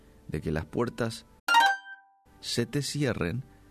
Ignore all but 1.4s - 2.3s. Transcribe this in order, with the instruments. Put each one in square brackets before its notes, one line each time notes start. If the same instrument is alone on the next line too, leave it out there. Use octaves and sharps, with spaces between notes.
[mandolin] F6
A#5
G5
G6